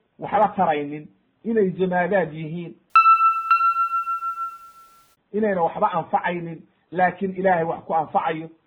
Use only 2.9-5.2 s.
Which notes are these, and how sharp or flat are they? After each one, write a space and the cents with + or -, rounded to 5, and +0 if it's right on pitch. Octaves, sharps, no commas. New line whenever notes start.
E6 +15
E6 +40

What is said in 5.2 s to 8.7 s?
inayna waxba anfacaynin laakiin ilaahay wax ku anfacayo.